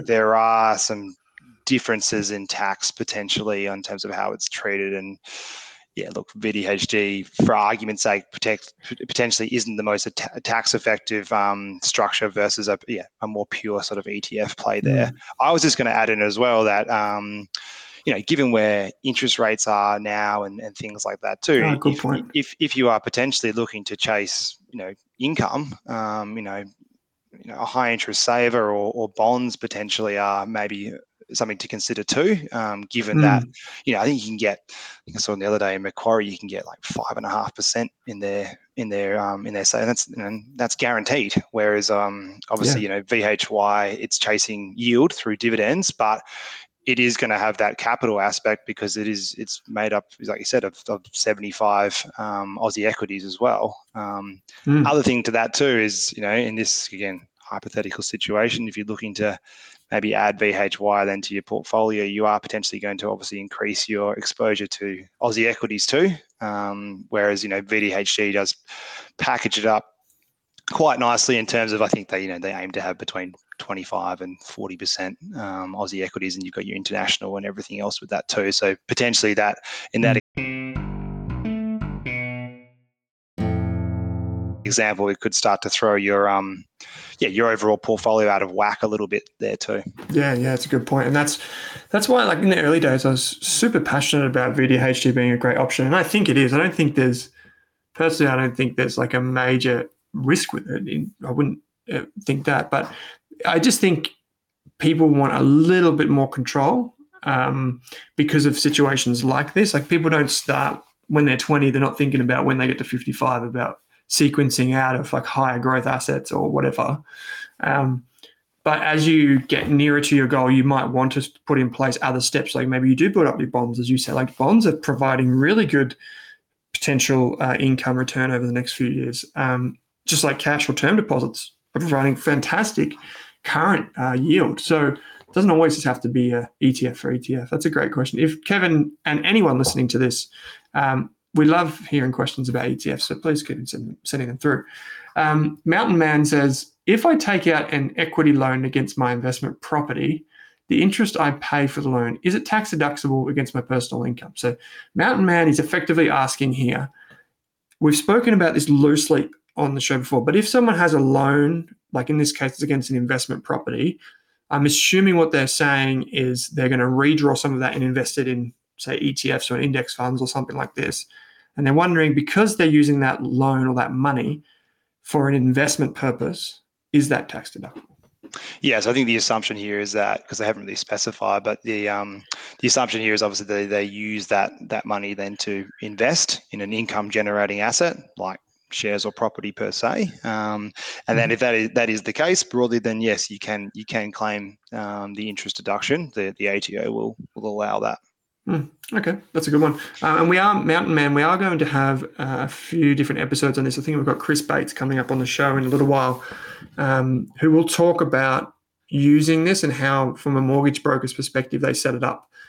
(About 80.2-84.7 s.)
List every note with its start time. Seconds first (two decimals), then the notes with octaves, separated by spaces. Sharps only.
80.37 C3
80.75 G1
81.30 B1
81.45 A3
81.81 G1
82.06 B2
83.38 F2 A2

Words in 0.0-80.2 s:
there are some differences in tax potentially in terms of how it's treated and yeah, look, VDHG, for argument's sake, protect, potentially isn't the most tax effective um, structure versus a yeah a more pure sort of ETF play there. Mm. I was just going to add in as well that um, you know, given where interest rates are now and, and things like that too, oh, good if, point. if if you are potentially looking to chase you know income, um, you know, you know a high interest saver or, or bonds potentially are maybe something to consider too. Um, given mm. that, you know, I think you can get. I think I saw the other day in Macquarie, you can get like five and a half percent in their in their um, in their say that's and that's guaranteed. Whereas um, obviously, yeah. you know, VHY it's chasing yield through dividends, but it is going to have that capital aspect because it is it's made up, like you said, of, of 75 um, Aussie equities as well. Um, mm. Other thing to that too is you know in this again hypothetical situation, if you're looking to maybe add VHY then to your portfolio, you are potentially going to obviously increase your exposure to Aussie equities too. Um, whereas you know VDHG does package it up quite nicely in terms of I think they you know they aim to have between 25 and 40 percent um, Aussie equities, and you've got your international and everything else with that too. So potentially that in that mm.